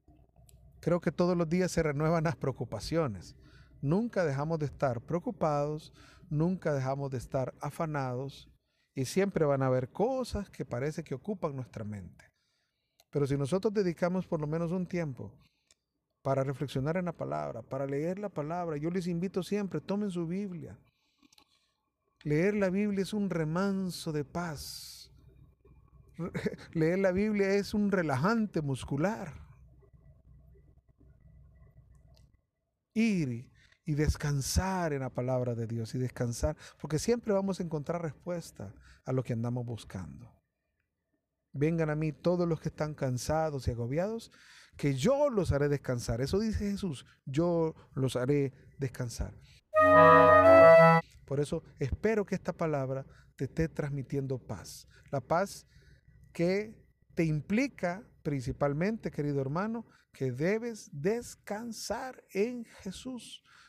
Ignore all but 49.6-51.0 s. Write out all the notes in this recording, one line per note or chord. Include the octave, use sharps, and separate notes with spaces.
F#2 D#5
E3
F#2
F#2
A2 E5
E3
E3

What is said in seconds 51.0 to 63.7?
Por eso espero que esta palabra te esté transmitiendo paz. La paz que te implica principalmente, querido hermano, que debes descansar en Jesús